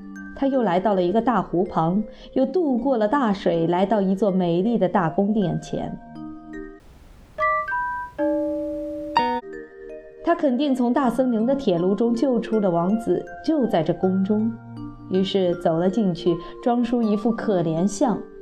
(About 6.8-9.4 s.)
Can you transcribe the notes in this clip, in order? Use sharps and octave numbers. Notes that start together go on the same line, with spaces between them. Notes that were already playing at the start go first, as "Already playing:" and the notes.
D#5 D6 B6
B5 G6
D#4 D5
B3 A#5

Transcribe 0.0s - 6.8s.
他又来到了一个大湖旁，又渡过了大水，来到一座美丽的大宫殿前。